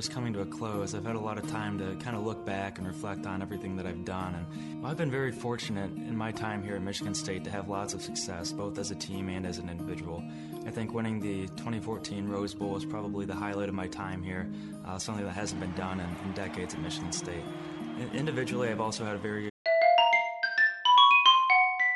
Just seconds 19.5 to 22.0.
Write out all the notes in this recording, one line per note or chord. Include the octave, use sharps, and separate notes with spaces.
E5
F5
A#5
C7
G6
A6
B5
C#6
D#7
C6
F#5
B6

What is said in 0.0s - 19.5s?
is coming to a close, I've had a lot of time to kind of look back and reflect on everything that I've done. And I've been very fortunate in my time here at Michigan State to have lots of success, both as a team and as an individual. I think winning the 2014 Rose Bowl is probably the highlight of my time here, uh, something that hasn't been done in, in decades at Michigan State. Individually, I've also had a very